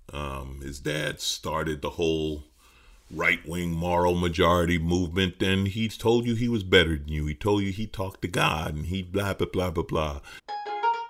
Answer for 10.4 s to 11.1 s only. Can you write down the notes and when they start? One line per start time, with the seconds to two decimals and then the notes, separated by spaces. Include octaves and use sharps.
10.49 G#5
10.66 F4 G#4 G#5
10.83 A#4
10.94 A#4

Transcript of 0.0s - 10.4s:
um, his dad started the whole right wing moral majority movement, and he told you he was better than you. He told you he talked to God, and he blah, blah, blah, blah, blah.